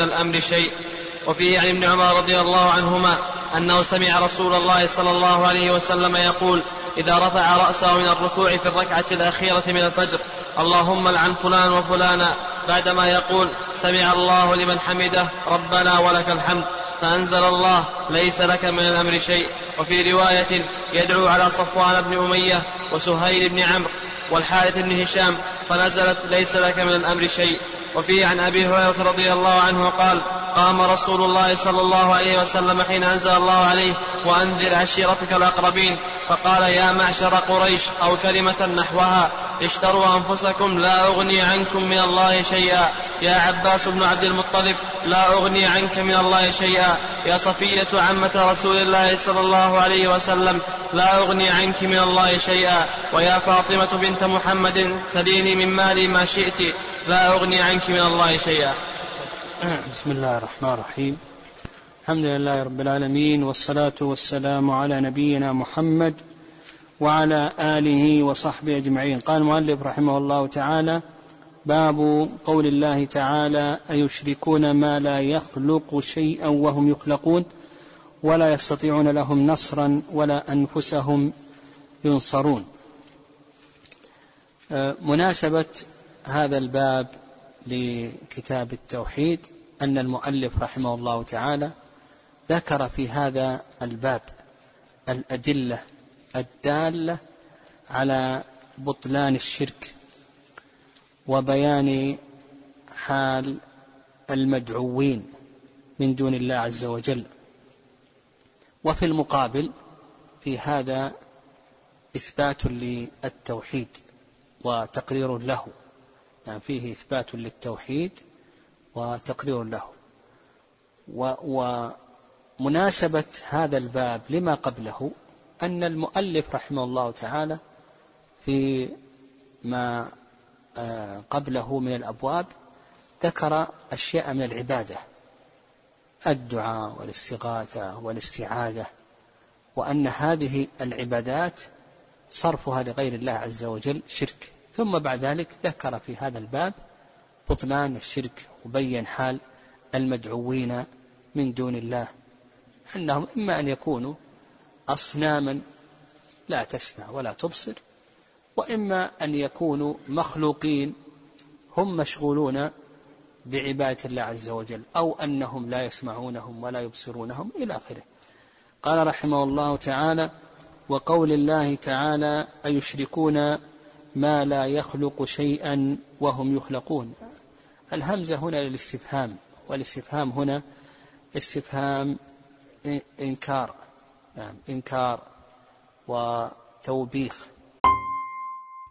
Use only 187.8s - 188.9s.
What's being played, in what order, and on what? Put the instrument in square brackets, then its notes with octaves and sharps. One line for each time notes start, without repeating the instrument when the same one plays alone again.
[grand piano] C6